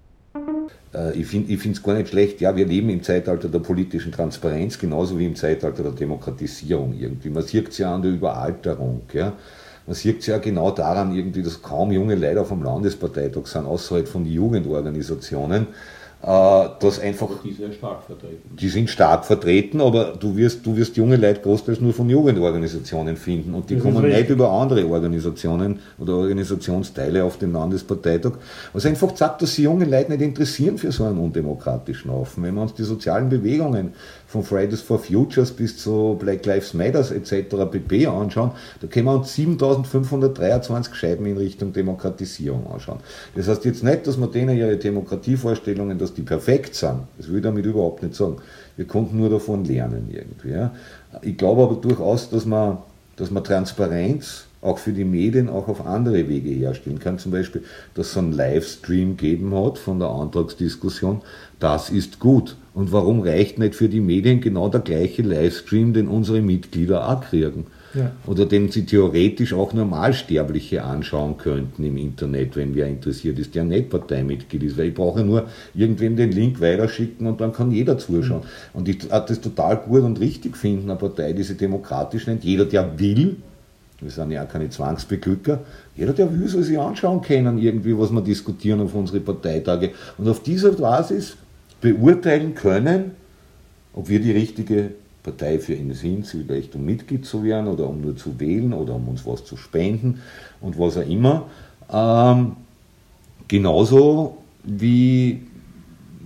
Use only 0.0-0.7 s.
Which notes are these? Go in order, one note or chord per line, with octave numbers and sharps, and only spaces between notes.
D4
D#4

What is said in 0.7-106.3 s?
äh, ich finde es gar nicht schlecht, ja, wir leben im Zeitalter der politischen Transparenz, genauso wie im Zeitalter der Demokratisierung irgendwie. Man sieht es ja an der Überalterung. Ja? Man sieht es ja genau daran irgendwie, dass kaum junge Leute auf dem Landesparteitag sind, außerhalb von Jugendorganisationen äh, das einfach. Die sind stark vertreten. Die sind stark vertreten, aber du wirst, du wirst junge Leute großteils nur von Jugendorganisationen finden und die das kommen nicht über andere Organisationen oder Organisationsteile auf den Landesparteitag. Was einfach sagt, dass sie junge Leute nicht interessieren für so einen undemokratischen Haufen. Wenn wir uns die sozialen Bewegungen von Fridays for Futures bis zu Black Lives Matters etc. pp. anschauen, da können wir uns 7523 Scheiben in Richtung Demokratisierung anschauen. Das heißt jetzt nicht, dass man denen ihre Demokratievorstellungen, dass die perfekt sind. Das will ich damit überhaupt nicht sagen. Wir konnten nur davon lernen irgendwie. Ja. Ich glaube aber durchaus, dass man, dass man Transparenz auch für die Medien auch auf andere Wege herstellen kann. Zum Beispiel, dass es einen Livestream geben hat von der Antragsdiskussion. Das ist gut. Und warum reicht nicht für die Medien genau der gleiche Livestream, den unsere Mitglieder auch kriegen? Ja. Oder den sie theoretisch auch Normalsterbliche anschauen könnten im Internet, wenn wer interessiert ist, der nicht Parteimitglied ist. Weil ich brauche nur irgendwem den Link weiterschicken und dann kann jeder zuschauen. Mhm. Und ich das total gut und richtig finden, eine Partei, die sie demokratisch nennt. Jeder, der will, wir sind ja auch keine Zwangsbeglücker. Jeder, der will, soll sich anschauen können, irgendwie, was wir diskutieren auf unsere Parteitage. Und auf dieser Basis beurteilen können, ob wir die richtige Partei für ihn sind, vielleicht um Mitglied zu werden oder um nur zu wählen oder um uns was zu spenden und was auch immer. Ähm, genauso wie,